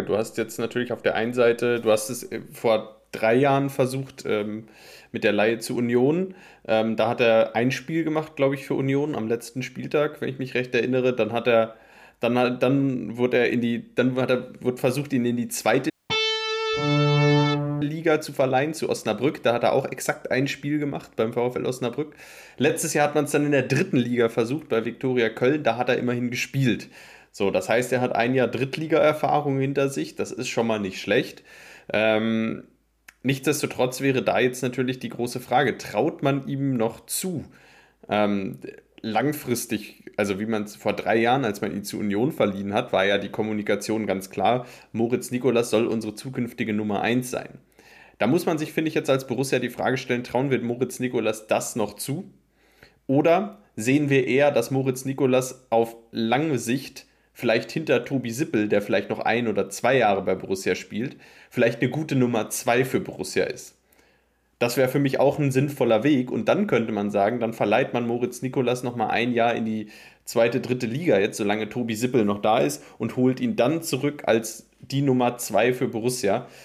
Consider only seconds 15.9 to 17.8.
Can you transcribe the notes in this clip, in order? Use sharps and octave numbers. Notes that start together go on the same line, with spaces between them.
A4
D3